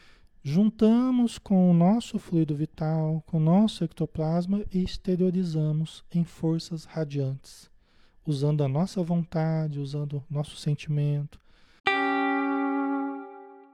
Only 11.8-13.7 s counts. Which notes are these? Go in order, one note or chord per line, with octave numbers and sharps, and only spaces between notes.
C#4 G4